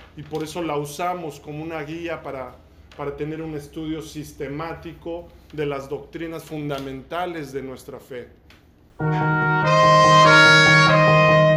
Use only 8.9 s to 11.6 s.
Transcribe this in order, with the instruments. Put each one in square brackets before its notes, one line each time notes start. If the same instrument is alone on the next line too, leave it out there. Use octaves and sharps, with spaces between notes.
[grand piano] D#3 [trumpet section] F#4 A#4
[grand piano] D#3
D#3
[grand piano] D#3 [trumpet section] C5 D#5
[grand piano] D#3
D#3
[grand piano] D#4 [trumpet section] A#4 C#5
[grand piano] D#3
D#3
[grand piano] D#3 [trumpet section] C5 D#5
[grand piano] D#3
D#3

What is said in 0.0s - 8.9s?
y por eso la usamos como una guía para, para tener un estudio sistemático de las doctrinas fundamentales de nuestra fe.